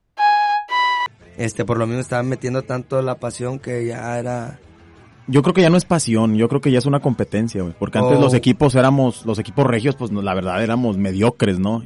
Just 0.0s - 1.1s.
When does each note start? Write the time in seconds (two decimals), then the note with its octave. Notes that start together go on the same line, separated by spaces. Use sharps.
0.19 G#5
0.70 B5